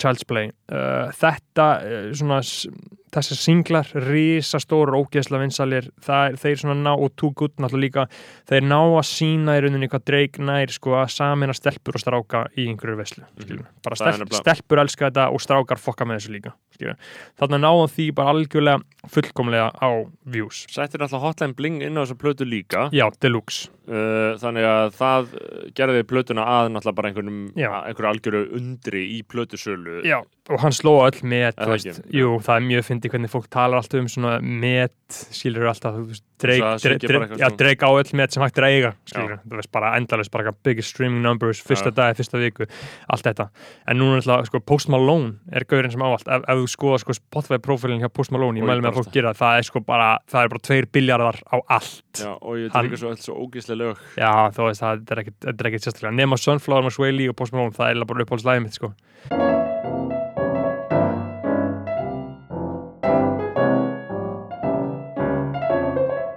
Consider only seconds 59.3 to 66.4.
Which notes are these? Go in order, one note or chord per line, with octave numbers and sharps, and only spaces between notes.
F2 E3 A#3 C#4 F5
C#5
E5
E5
F2 C3 E3 A#3 F5
E5
F1 E2 C3 G3 C#4 C#5
E5
C#5
G#1 G2 F3 A#3 E5
G2 E3 G#3 C#4
E5
C#2 C3 G3 F5
F1 F2 E3
G1 G2 E3 G3 C4 E5
G#4
C2 C3 E3 G#3 C4 C#5
A#1 G#2 G3
F5
E1 E2 C#3 G3 E5
C#2 C#3 G3 C#4
F5
E5
F2 C#3 F3 C#5
C#5
C5
C#5
E5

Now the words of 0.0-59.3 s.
Child's Play uh, þetta, uh, svona þessar singlar, risastóru ógeðsla vinsalir, það er, þeir svona ná og Too Good náttúrulega líka þeir ná að sína í rauninni hvað Drake nær sko að samina stelpur og stráka í einhverju veslu, skilur bara. Það er nefnilega- stelpur elska þetta og strákar fokka með þessu líka, skilur þarna náðum því bara algjörlega fullkomlega á views. Settir alltaf hotline bling inn á þessu plötu líka. Já, deluxe. Uh, Þannig að það uh, gerði plötuna að náttúrulega bara einhverjum einhverju algjöru undri í plötusölu já, og hann sló öll met það veist, jú, það er mjög fyndið hvernig fólk talar alltaf um svona met skilur alltaf, Drake á öll met sem hægt er að eiga skilur, þú veist, bara endalist, bara biggest streaming numbers fyrsta Já. dag, fyrsta viku, allt þetta. En núna er alltaf, sko, Post Malone er gaurinn sem ávallt, ef, ef þú skoða sko Spotify profilin hjá Post Malone, ég mæli með að fólk gera það, er sko bara, það er bara tveir biljardar á allt. Já, og ég líka svo, öll svo ógíslega lög. Já, þú veist, það er ekkert, er sérstaklega. Nema Sunflower Lee og Post Malone það er bara uppáhaldslæðið mitt, sko